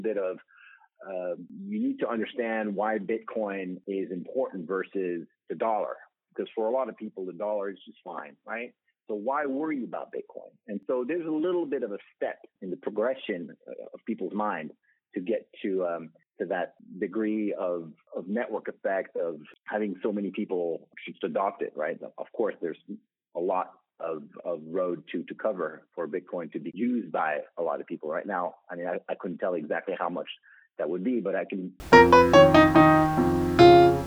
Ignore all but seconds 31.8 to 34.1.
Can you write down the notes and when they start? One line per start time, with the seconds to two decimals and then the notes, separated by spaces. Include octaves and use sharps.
31.92 F2 A#4
32.12 B4
32.33 D#3 C#5
32.54 D#4
32.75 D#3 D#4
33.17 F2
33.59 C#3 F4